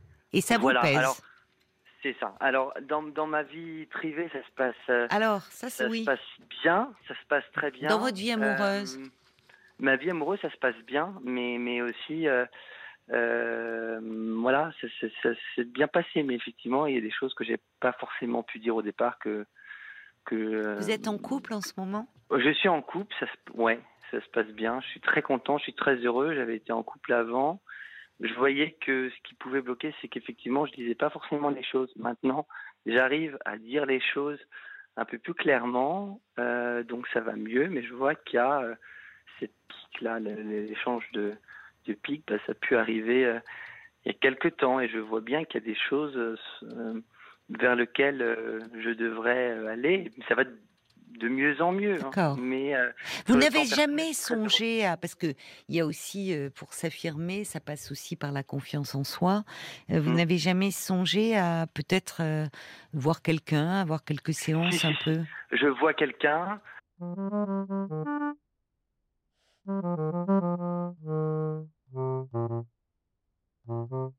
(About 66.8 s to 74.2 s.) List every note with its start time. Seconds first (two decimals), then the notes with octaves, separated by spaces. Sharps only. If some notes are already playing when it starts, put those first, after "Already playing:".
67.00 F3
67.15 G3
67.30 G#3
67.45 G3
67.68 G3
67.90 D#3
68.05 D4
68.19 D4
69.67 G3
69.82 F3
69.97 D#3
70.12 F3
70.27 G3
70.41 F3
70.56 F3
71.00 D#3
71.89 C3
72.34 A#2
72.48 A#2
73.67 A#2
73.89 C3